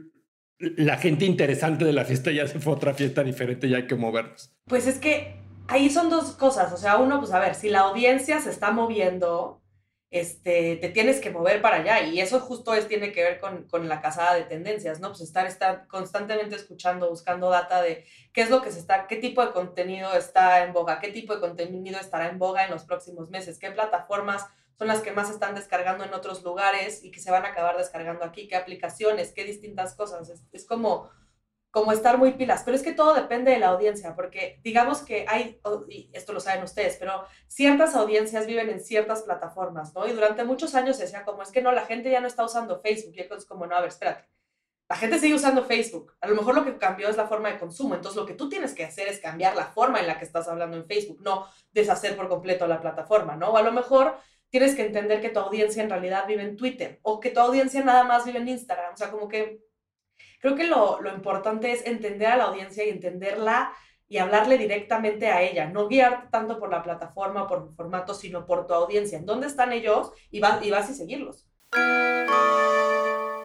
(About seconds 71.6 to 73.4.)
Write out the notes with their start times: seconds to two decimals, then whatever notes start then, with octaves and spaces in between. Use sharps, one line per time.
71.73 B3 E4 F6 G#6 D7
72.28 A3 D5 C#6 D#6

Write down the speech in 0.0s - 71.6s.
la gente interesante de la fiesta ya se fue a otra fiesta diferente y hay que movernos. Pues es que ahí son dos cosas. O sea, uno, pues a ver, si la audiencia se está moviendo, este, te tienes que mover para allá. Y eso justo es, tiene que ver con, con la casada de tendencias, ¿no? Pues estar, estar constantemente escuchando, buscando data de qué es lo que se está, qué tipo de contenido está en boga, qué tipo de contenido estará en boga en los próximos meses, qué plataformas son las que más están descargando en otros lugares y que se van a acabar descargando aquí, qué aplicaciones, qué distintas cosas. Es como como estar muy pilas, pero es que todo depende de la audiencia, porque digamos que hay, y esto lo saben ustedes, pero ciertas audiencias viven en ciertas plataformas, ¿no? Y durante muchos años se decía como, es que no, la gente ya no está usando Facebook, y es como, no, a ver, espérate, la gente sigue usando Facebook, a lo mejor lo que cambió es la forma de consumo, entonces lo que tú tienes que hacer es cambiar la forma en la que estás hablando en Facebook, no deshacer por completo la plataforma, ¿no? O a lo mejor tienes que entender que tu audiencia en realidad vive en Twitter, o que tu audiencia nada más vive en Instagram, o sea, como que Creo que lo, importante es entender a la audiencia y entenderla y hablarle directamente a ella, no guiarte tanto por la plataforma, por el formato, sino por tu audiencia, en dónde están ellos y, vas, y vas a seguirlos.